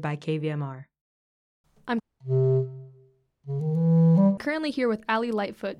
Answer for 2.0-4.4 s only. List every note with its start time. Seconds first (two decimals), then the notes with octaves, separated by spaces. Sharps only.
2.23 C3
3.46 C#3
3.60 D#3
3.75 E3
4.17 G3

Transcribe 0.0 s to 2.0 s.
by KVMR. I'm